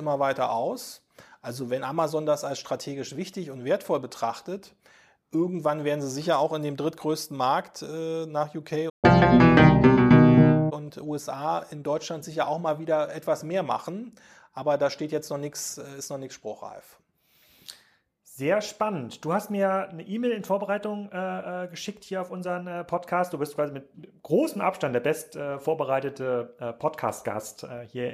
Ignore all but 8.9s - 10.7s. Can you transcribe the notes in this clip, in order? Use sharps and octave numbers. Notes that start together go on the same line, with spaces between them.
C2 F3
F3
B2
E3
C2 D#3
C2 C3
B2
B2 D#3
D#3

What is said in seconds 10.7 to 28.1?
und USA in Deutschland sicher auch mal wieder etwas mehr machen. Aber da steht jetzt noch nichts, äh, ist noch nichts spruchreif. Sehr spannend. Du hast mir eine E-Mail in Vorbereitung äh, äh, geschickt hier auf unseren äh, Podcast. Du bist quasi mit großem Abstand der best äh, vorbereitete äh, Podcast-Gast äh, hier